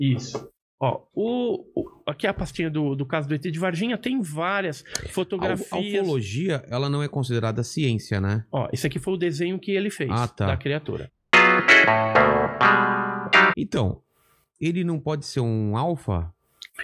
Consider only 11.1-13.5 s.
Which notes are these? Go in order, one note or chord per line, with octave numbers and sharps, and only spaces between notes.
F#3 B3 F4 G#4 D#5 A5
C#4 E4 F#4 G#4 A4 D#5
A2
D2 B2 A3 A#3
B2 G3 G#3
F#3 G3 D#4 G4 F5